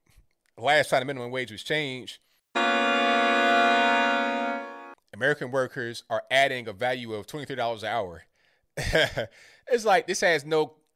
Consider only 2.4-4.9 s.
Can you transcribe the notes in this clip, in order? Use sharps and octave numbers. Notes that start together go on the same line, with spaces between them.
A#3 B3 C#4 F4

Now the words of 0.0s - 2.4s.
last time the minimum wage was changed.